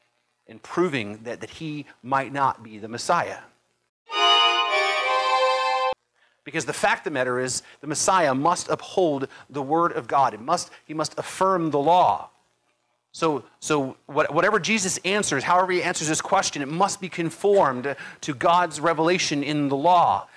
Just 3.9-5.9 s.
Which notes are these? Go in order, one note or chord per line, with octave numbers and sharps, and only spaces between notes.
F4 G#4 A#4 D#6 F#6
G4 D#5 C#6 A6 D7
C5 G5 A5 C6